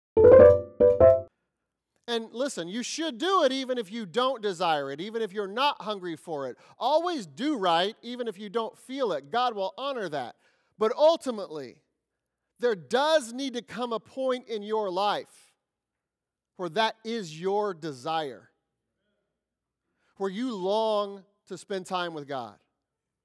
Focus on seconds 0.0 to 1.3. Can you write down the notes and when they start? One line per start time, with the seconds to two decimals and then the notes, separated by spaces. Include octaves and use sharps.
0.17 A4
0.24 B4
0.32 C5
0.39 B4 D5
0.80 B4 D5
1.00 C5 E5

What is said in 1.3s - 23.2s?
And listen, you should do it even if you don't desire it, even if you're not hungry for it. Always do right, even if you don't feel it. God will honor that. But ultimately, there does need to come a point in your life where that is your desire, where you long to spend time with God,